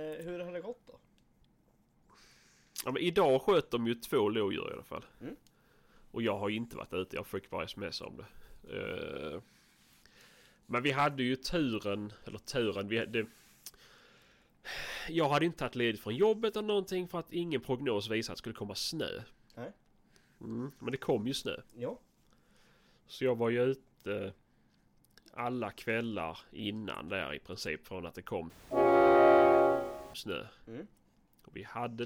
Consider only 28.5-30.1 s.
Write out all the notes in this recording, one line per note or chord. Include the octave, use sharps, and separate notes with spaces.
B2 C#4 F4 G4 D#5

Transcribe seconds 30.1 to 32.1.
snö. Mm. Och vi hade